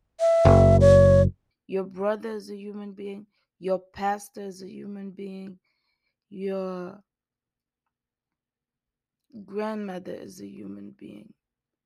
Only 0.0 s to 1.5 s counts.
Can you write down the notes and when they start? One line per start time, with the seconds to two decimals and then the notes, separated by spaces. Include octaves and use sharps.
0.20 E5
0.45 F#1
0.81 C#5